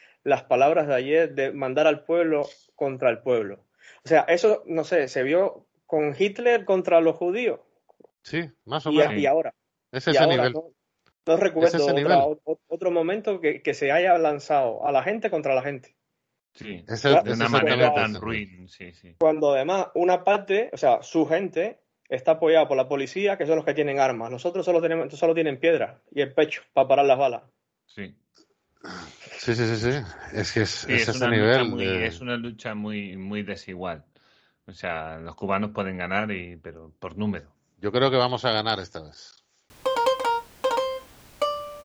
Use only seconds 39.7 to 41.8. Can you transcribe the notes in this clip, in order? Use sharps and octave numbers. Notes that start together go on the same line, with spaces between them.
C5
A#4
C5
C5
A#4
C5
A#4
C5
D5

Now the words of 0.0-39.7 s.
las palabras de ayer de mandar al pueblo contra el pueblo? O sea, eso, no sé, se vio con Hitler contra los judíos. Sí, más o menos. Y, ahora. Es ese nivel. No, recuerdo otro momento que, se haya lanzado a la gente contra la gente. Sí, de una manera tan ruin. Sí, sí. Cuando además una parte, o sea, su gente está apoyado por la policía, que son los que tienen armas. Nosotros solo tenemos, solo tienen piedra y el pecho para parar las balas. Sí. Sí, sí, sí, Es que es, ese nivel. Es una lucha muy, muy desigual. O sea, los cubanos pueden ganar, y, pero por número. Yo creo que vamos a ganar esta vez.